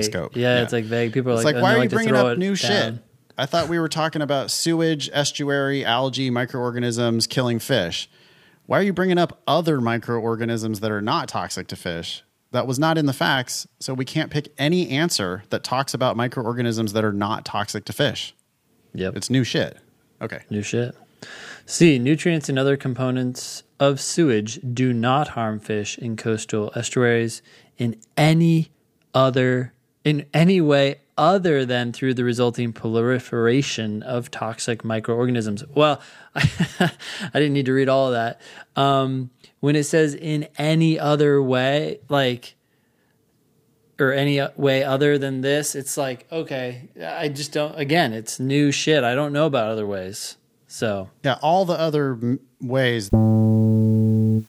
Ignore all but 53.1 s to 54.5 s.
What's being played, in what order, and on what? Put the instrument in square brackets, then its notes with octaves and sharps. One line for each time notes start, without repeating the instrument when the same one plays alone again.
[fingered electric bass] A2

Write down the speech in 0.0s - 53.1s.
of scope. Yeah, Yeah. it's like vague. People are It's like, like, why are you like bringing up new down. shit? I thought we were talking about sewage, estuary, algae, microorganisms killing fish. Why are you bringing up other microorganisms that are not toxic to fish? That was not in the facts, so we can't pick any answer that talks about microorganisms that are not toxic to fish. Yep. It's new shit. Okay. New shit. C. Nutrients and other components of sewage do not harm fish in coastal estuaries in any other in any way other than through the resulting proliferation of toxic microorganisms. Well, I didn't need to read all of that. Um, when it says in any other way, like or any way other than this, it's like okay, I just don't. Again, it's new shit. I don't know about other ways. So Yeah, all the other m- ways